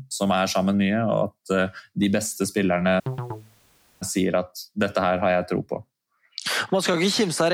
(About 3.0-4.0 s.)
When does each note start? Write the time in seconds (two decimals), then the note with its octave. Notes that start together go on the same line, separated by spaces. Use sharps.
3.06 C3
3.18 B2
3.30 A2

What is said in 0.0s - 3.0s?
som er sammen mye, og at eh, de beste spillerne